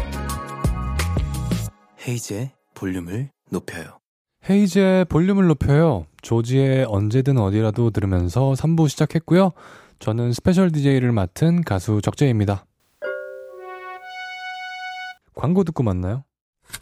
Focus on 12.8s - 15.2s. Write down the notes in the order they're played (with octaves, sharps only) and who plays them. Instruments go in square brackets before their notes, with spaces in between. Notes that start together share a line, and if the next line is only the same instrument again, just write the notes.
[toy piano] G4 C5 D5
[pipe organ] F#4
F#5